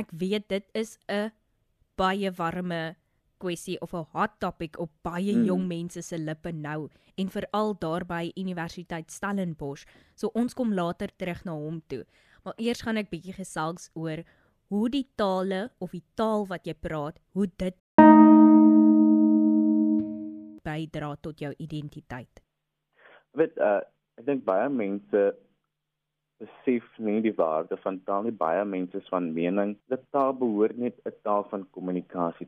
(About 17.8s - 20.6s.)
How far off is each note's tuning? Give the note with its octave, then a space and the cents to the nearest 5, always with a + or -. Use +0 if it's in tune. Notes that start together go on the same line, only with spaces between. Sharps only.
A3 +0 D#4 +0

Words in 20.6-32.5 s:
bydra tot jou identiteit. Weet uh ek dink baie mense besef nie die waarde van taal nie. Baie mense is van mening dat taal behoort net 'n taal van kommunikasie